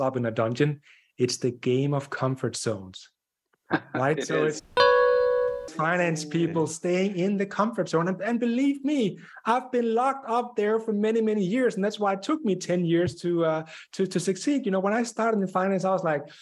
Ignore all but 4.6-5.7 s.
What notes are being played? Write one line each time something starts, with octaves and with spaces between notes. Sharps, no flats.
B4 C#5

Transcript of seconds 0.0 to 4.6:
up in a dungeon, it's the game of comfort zones. right? so is.